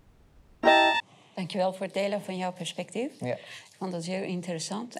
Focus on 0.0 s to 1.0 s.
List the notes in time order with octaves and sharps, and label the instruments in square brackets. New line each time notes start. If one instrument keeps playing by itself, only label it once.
[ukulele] E4 G4 D#5 [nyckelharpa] A5 A#5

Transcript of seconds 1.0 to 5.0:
Dankjewel voor het delen van jouw perspectief. Ja. Ik vond dat heel interessant.